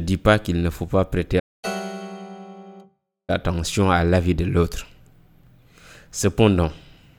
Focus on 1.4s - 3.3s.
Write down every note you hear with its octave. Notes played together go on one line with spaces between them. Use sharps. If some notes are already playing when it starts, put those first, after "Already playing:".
F#3 G3 A#4 E5 F#5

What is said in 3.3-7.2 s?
attention à l'avis de l'autre. Cependant,